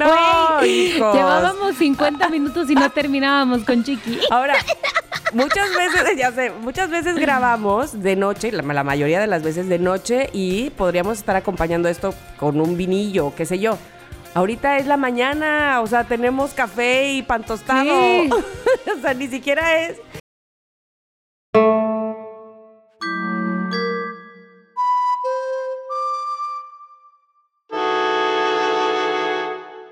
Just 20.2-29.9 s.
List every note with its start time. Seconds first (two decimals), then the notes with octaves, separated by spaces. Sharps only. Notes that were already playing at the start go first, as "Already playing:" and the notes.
21.54 A3
23.01 F#3 G#3 A3 E4 D6 G6 B6
23.71 A#4 D6 G#6 B6
24.76 B5
25.23 C5
25.90 D6
27.72 E3 D#4 F#4 G#4 A4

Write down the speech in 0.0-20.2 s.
No, hijos. Llevábamos 50 minutos y no terminábamos con Chiqui. Ahora, muchas veces, ya sé, muchas veces grabamos de noche, la, la mayoría de las veces de noche, y podríamos estar acompañando esto con un vinillo, qué sé yo. Ahorita es la mañana, o sea, tenemos café y pan tostado. Sí. o sea, ni siquiera es.